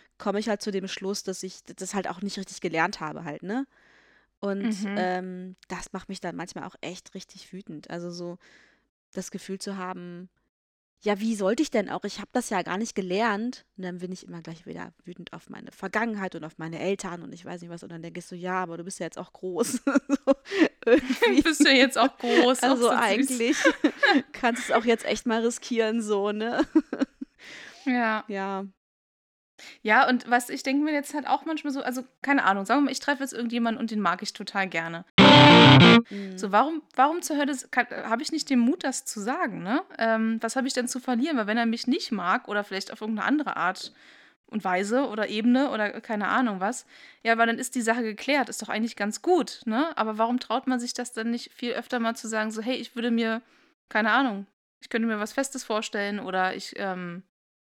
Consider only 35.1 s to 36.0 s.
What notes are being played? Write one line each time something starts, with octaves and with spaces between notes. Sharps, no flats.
G3 C4 D4
C3
F3 A#3
C3
F3 A#3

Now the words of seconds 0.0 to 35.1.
komme ich halt zu dem Schluss, dass ich das halt auch nicht richtig gelernt habe, halt, ne? Und Mhm. ähm, das macht mich dann manchmal auch echt richtig wütend. Also so das Gefühl zu haben, ja, wie sollte ich denn auch? Ich habe das ja gar nicht gelernt. Und dann bin ich immer gleich wieder wütend auf meine Vergangenheit und auf meine Eltern und ich weiß nicht was. Und dann ich so, ja, aber du bist ja jetzt auch groß. so. Bist du jetzt auch groß? auch Also so süß. eigentlich kannst du es auch jetzt echt mal riskieren, so, ne? Ja. Ja. Ja, und was ich denke mir jetzt halt auch manchmal so, also keine Ahnung, sagen wir mal, ich treffe jetzt irgendjemanden und den mag ich total gerne.